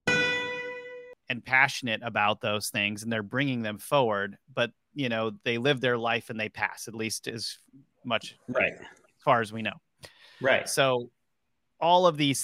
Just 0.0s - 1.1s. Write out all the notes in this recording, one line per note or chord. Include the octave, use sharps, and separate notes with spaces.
B4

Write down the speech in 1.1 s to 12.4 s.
and passionate about those things and they're bringing them forward but you know they live their life and they pass at least as much right. as far as we know. Right. So all of these